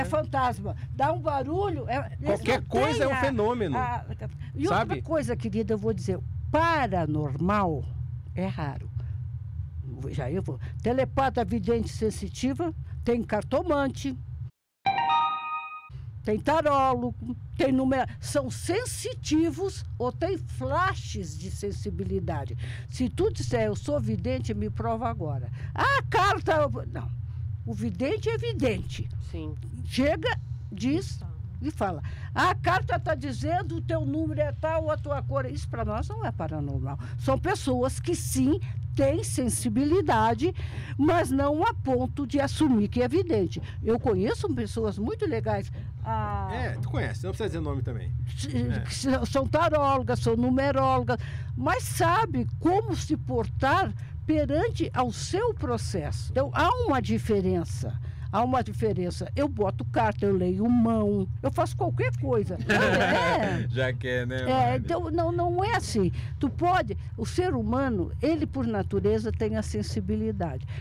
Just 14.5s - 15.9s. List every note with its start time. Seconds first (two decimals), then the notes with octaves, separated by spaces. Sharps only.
14.86 G5
14.98 A#5
15.09 D#6
15.21 D#6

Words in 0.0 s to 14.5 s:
fantasma. Dá um barulho. É, Qualquer coisa é um a- fenômeno. a- e sabe? outra coisa, querida, eu vou dizer: paranormal é raro. Já eu vou. Telepata vidente sensitiva, tem cartomante,